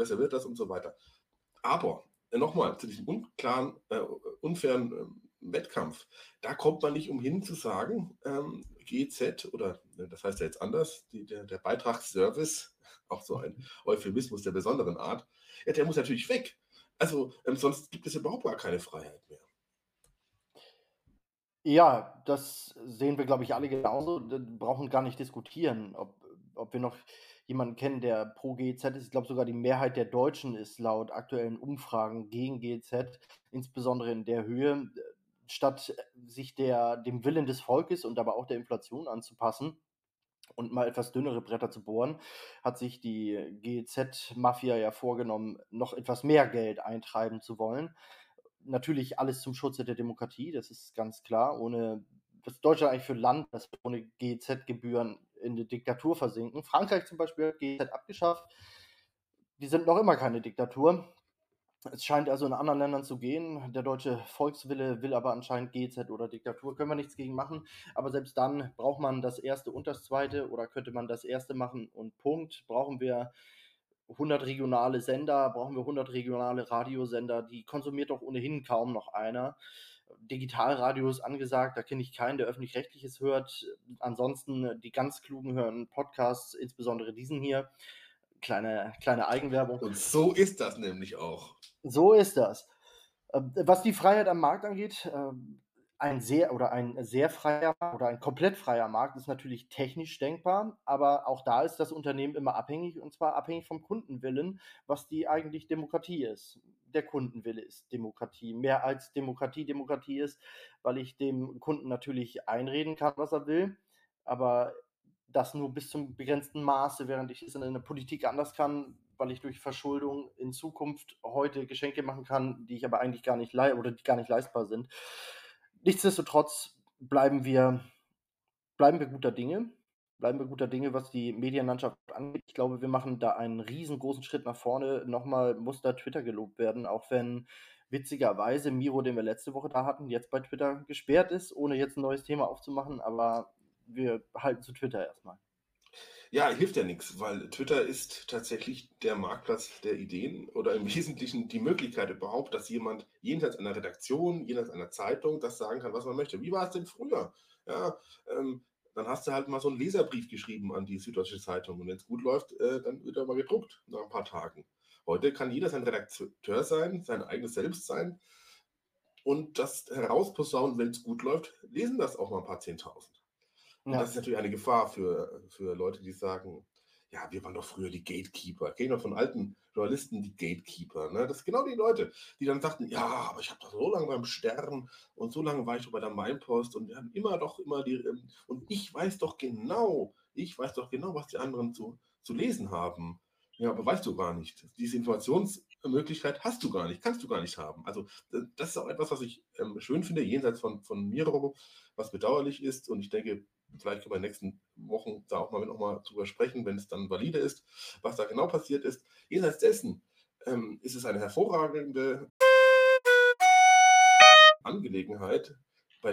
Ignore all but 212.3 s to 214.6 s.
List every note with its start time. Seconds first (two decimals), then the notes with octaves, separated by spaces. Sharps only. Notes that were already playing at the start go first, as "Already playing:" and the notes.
212.41 C5
213.05 B4
213.40 F#5
214.21 D#5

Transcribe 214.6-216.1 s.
Angelegenheit, bei